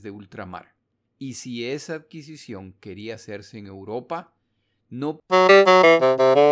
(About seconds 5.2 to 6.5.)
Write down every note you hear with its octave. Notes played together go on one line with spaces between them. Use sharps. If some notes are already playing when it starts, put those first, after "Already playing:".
F#3
G3
F#3
E3
C3
C3
D3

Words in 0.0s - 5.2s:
de ultramar. Y si esa adquisición quería hacerse en Europa, no